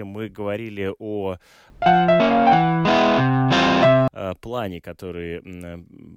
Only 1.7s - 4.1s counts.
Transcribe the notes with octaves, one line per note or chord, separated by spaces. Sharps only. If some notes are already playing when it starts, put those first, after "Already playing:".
F5
F3 F#5
E5
A#3 C#4
F5
G5
E3 F#5
G#3 B3 E4
C3
E3 G3 C4 F4
C3 E5